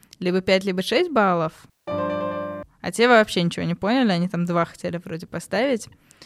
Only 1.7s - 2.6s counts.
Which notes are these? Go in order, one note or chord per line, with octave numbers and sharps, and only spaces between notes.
G2 F3 D5
C5
D5
C5
D5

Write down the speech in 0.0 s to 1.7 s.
либо 5, либо 6 баллов,